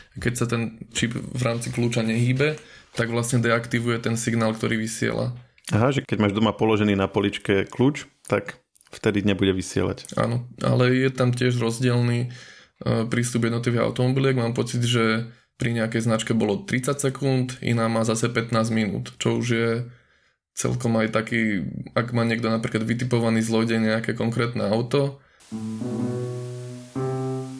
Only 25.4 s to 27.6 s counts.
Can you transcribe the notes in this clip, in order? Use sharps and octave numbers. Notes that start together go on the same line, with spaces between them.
A2
B2
A2
B2
C3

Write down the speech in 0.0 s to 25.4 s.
keď sa ten čip v rámci kľúča nehýbe, tak vlastne deaktivuje ten signál, ktorý vysiela. Aha, že keď máš doma položený na poličke kľúč, tak vtedy nebude vysielať. Áno, ale je tam tiež rozdielný e, prístup jednotlivých automobiliek. Mám pocit, že pri nejakej značke bolo 30 sekúnd, iná má zase 15 minút, čo už je celkom aj taký, ak má niekto napríklad vytipovaný zlodej nejaké konkrétne auto,